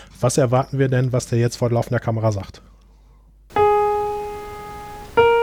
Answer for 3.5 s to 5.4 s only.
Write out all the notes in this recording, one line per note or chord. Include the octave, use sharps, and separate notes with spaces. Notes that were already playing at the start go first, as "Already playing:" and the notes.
G#4
A#4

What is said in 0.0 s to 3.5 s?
Was erwarten wir denn, was der jetzt vor laufender Kamera sagt?